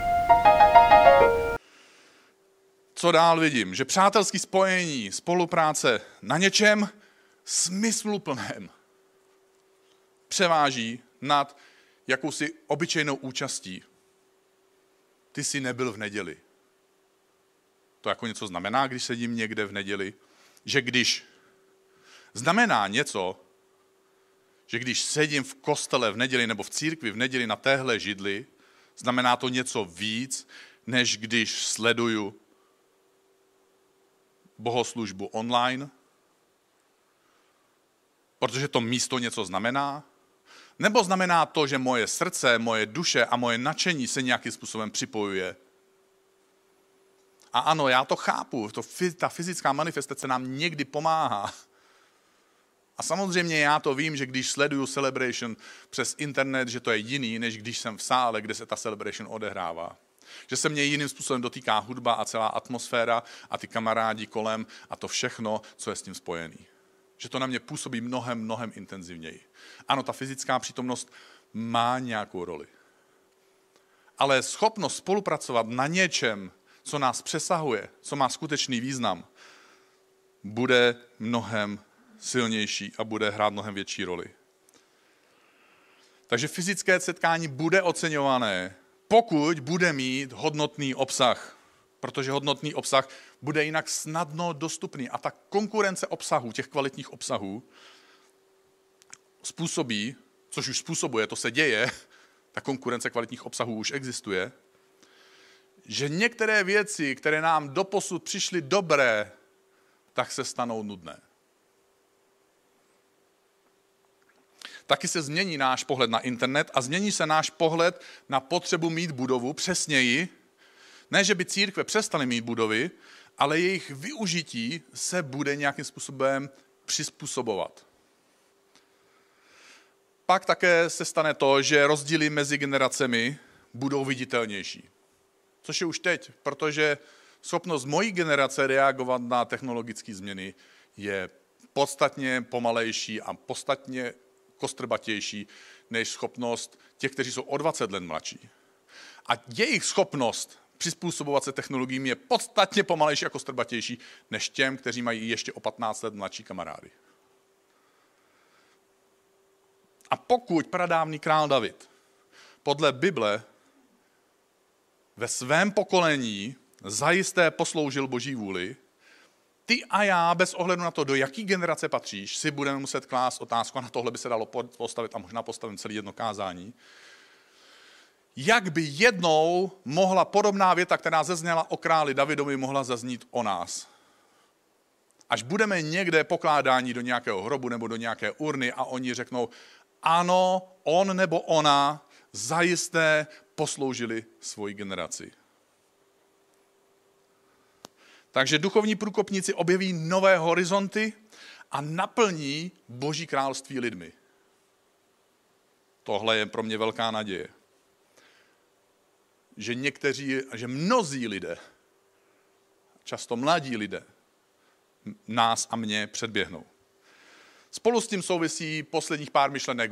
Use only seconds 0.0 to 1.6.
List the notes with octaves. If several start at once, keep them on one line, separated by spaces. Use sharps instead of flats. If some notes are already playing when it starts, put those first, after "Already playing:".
Already playing: F5
F5 A#5
D#5 G#5
D#5 G#5
F5 A#5
D#5 G#5
C#5 F5
A#4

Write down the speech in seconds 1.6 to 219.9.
Co dál vidím? Že přátelský spojení, spolupráce na něčem smysluplném převáží nad jakousi obyčejnou účastí. Ty jsi nebyl v neděli. To jako něco znamená, když sedím někde v neděli? Že když znamená něco, že když sedím v kostele v neděli nebo v církvi v neděli na téhle židli, znamená to něco víc, než když sleduju bohoslužbu online, protože to místo něco znamená, nebo znamená to, že moje srdce, moje duše a moje nadšení se nějakým způsobem připojuje? A ano, já to chápu, to, ta fyzická manifestace nám někdy pomáhá. A samozřejmě já to vím, že když sleduju celebration přes internet, že to je jiný, než když jsem v sále, kde se ta celebration odehrává. Že se mě jiným způsobem dotýká hudba a celá atmosféra a ty kamarádi kolem a to všechno, co je s tím spojený. Že to na mě působí mnohem, mnohem intenzivněji. Ano, ta fyzická přítomnost má nějakou roli. Ale schopnost spolupracovat na něčem, co nás přesahuje, co má skutečný význam, bude mnohem silnější a bude hrát mnohem větší roli. Takže fyzické setkání bude oceňované, pokud bude mít hodnotný obsah protože hodnotný obsah bude jinak snadno dostupný. A ta konkurence obsahů, těch kvalitních obsahů, způsobí, což už způsobuje, to se děje, ta konkurence kvalitních obsahů už existuje, že některé věci, které nám doposud přišly dobré, tak se stanou nudné. Taky se změní náš pohled na internet a změní se náš pohled na potřebu mít budovu, přesněji, ne, že by církve přestaly mít budovy, ale jejich využití se bude nějakým způsobem přizpůsobovat. Pak také se stane to, že rozdíly mezi generacemi budou viditelnější. Což je už teď, protože schopnost mojí generace reagovat na technologické změny je podstatně pomalejší a podstatně kostrbatější než schopnost těch, kteří jsou o 20 let mladší. A jejich schopnost přizpůsobovat se technologiím je podstatně pomalejší a kostrbatější než těm, kteří mají ještě o 15 let mladší kamarády. A pokud pradávný král David podle Bible ve svém pokolení zajisté posloužil boží vůli, ty a já, bez ohledu na to, do jaký generace patříš, si budeme muset klást otázku, a na tohle by se dalo postavit a možná postavit celý jedno kázání, jak by jednou mohla podobná věta, která zezněla o králi Davidovi, mohla zaznít o nás. Až budeme někde pokládání do nějakého hrobu nebo do nějaké urny a oni řeknou, ano, on nebo ona zajisté posloužili svoji generaci. Takže duchovní průkopníci objeví nové horizonty a naplní Boží království lidmi. Tohle je pro mě velká naděje. Že někteří, že mnozí lidé, často mladí lidé, nás a mě předběhnou. Spolu s tím souvisí posledních pár myšlenek.